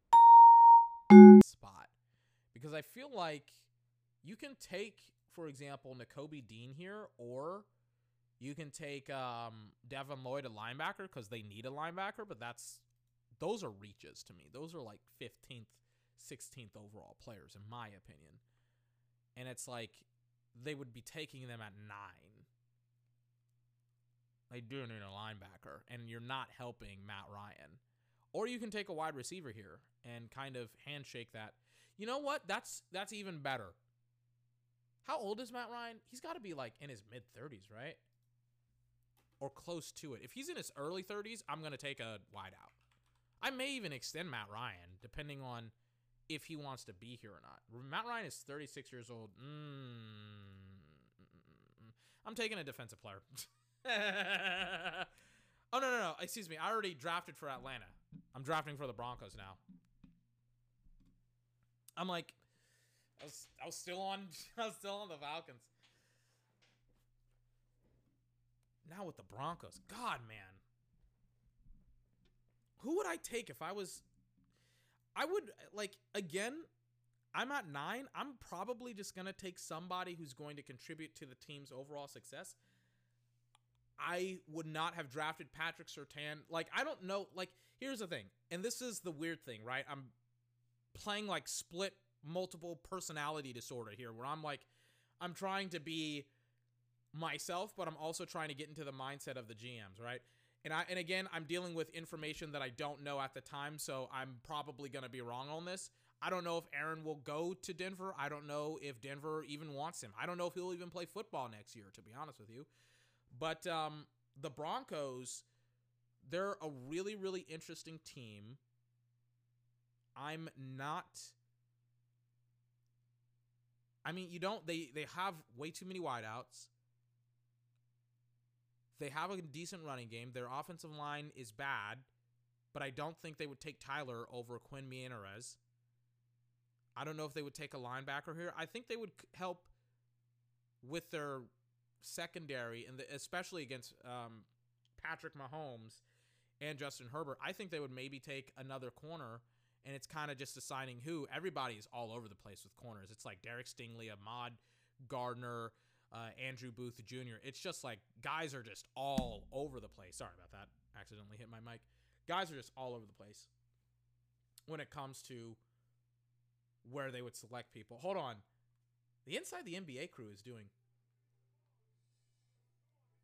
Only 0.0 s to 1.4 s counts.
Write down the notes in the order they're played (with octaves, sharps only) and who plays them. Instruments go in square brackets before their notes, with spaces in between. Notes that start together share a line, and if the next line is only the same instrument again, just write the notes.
[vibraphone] A#5
G#3 F#4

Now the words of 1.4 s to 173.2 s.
spot because I feel like you can take, for example, Nakobe Dean here, or you can take um, Devin Lloyd, a linebacker, because they need a linebacker, but that's those are reaches to me. Those are like 15th, 16th overall players, in my opinion. And it's like they would be taking them at nine. They do need a linebacker, and you're not helping Matt Ryan. Or you can take a wide receiver here and kind of handshake that. You know what? That's that's even better. How old is Matt Ryan? He's got to be like in his mid 30s, right? Or close to it. If he's in his early 30s, I'm going to take a wide out. I may even extend Matt Ryan depending on if he wants to be here or not. Matt Ryan is 36 years old. Mm, mm, mm, mm I'm taking a defensive player. oh no no no! Excuse me. I already drafted for Atlanta. I'm drafting for the Broncos now. I'm like, I was I was still on I was still on the Falcons. Now with the Broncos, God man, who would I take if I was? I would like again. I'm at nine. I'm probably just gonna take somebody who's going to contribute to the team's overall success. I would not have drafted Patrick Surtain. Like, I don't know. Like, here's the thing, and this is the weird thing, right? I'm playing like split multiple personality disorder here, where I'm like, I'm trying to be myself, but I'm also trying to get into the mindset of the GMs, right? And I and again, I'm dealing with information that I don't know at the time, so I'm probably going to be wrong on this. I don't know if Aaron will go to Denver. I don't know if Denver even wants him. I don't know if he'll even play football next year, to be honest with you. But um, the Broncos, they're a really, really interesting team. I'm not. I mean, you don't. They they have way too many wideouts. They have a decent running game. Their offensive line is bad, but I don't think they would take Tyler over Quinn Meinerz. I don't know if they would take a linebacker here. I think they would help with their secondary, and especially against um, Patrick Mahomes and Justin Herbert, I think they would maybe take another corner. And it's kind of just deciding who. Everybody is all over the place with corners. It's like Derek Stingley, Ahmad Gardner, uh, Andrew Booth Jr. It's just like guys are just all over the place. Sorry about that. Accidentally hit my mic. Guys are just all over the place when it comes to where they would select people. Hold on. The Inside the NBA crew is doing